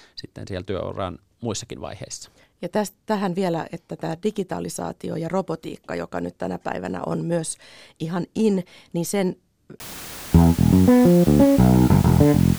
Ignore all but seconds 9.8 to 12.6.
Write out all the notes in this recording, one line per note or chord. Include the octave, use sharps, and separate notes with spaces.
E2
E1
F#2
B3
F3
D2
C#4
B1
F#1
E1
D3
F1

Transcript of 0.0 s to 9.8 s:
sitten siellä työuran muissakin vaiheissa. Ja tästä, tähän vielä, että tämä digitalisaatio ja robotiikka, joka nyt tänä päivänä on myös ihan in, niin sen